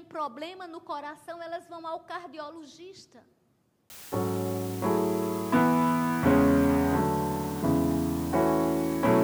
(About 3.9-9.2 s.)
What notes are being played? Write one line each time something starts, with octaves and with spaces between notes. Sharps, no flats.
G#2 F#3 C#4 F#4 A4
F#3 A3 E4 G#4
E3 B3 E4
E2 C#3 G#3 C#4
D3 F#3 A3
E2 C#3 E3 G#3
E3 A3 C#4 F#4
B2 F#3 A3 C#4 E4